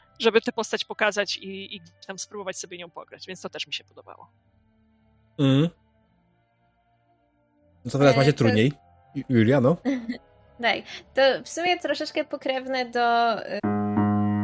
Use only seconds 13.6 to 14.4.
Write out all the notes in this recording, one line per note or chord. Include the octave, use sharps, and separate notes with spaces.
G#2
G#2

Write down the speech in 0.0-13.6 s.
żeby tę postać pokazać i, i tam spróbować sobie nią pograć, więc to też mi się podobało. Mm. No to teraz E, macie trudniej. Ju- Julia, no? Tak, to w sumie troszeczkę pokrewne do,